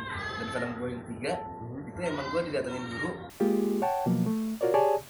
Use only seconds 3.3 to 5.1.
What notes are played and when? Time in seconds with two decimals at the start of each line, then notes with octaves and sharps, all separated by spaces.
3.40 G#3 A#3 F4 G4 G#4
3.82 C#5 F#5 G5 A5
4.06 B2 F3 F#3 A#3
4.26 A3
4.61 F4 F#4 A#4 C#5 D5
4.74 G4 G#4 C#5 D5 G#5 A5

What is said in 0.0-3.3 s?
dan kadang gue yang tiga itu emang gue didatengin dulu